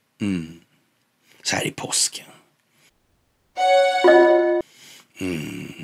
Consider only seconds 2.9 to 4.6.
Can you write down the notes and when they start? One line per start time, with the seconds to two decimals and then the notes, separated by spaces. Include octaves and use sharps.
3.58 C#5 F#5
4.04 F4 D#5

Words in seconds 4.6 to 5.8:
Mm.